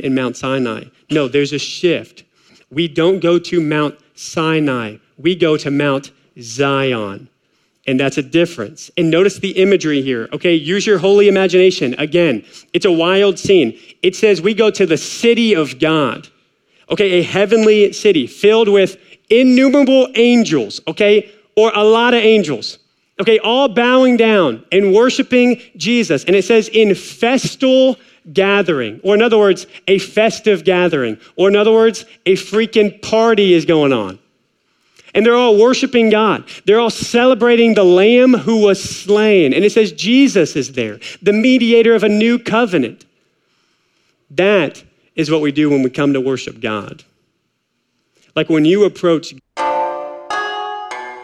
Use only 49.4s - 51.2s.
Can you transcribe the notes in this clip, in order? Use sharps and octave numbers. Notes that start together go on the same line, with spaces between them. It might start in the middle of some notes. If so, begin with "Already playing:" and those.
D3 F3 D4
F#4 G#4
B2